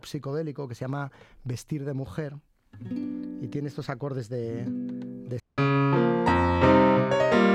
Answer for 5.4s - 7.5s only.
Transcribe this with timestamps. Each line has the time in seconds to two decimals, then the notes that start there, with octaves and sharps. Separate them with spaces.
5.58 C#3
5.93 F3 A#3
6.26 F2 A#5
6.61 C3 G3 C4 D#4
6.96 C3
7.11 C#5
7.20 D#5
7.31 G3 A#3 F4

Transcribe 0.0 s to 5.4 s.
psicodélico que se llama Vestir de mujer y tiene estos acordes de, de